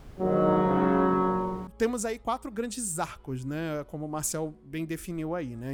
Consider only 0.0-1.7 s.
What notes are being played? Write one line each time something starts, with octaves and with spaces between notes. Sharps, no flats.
A#1 G#2 D#3 F#3
C#2 C#3
A#1 A#2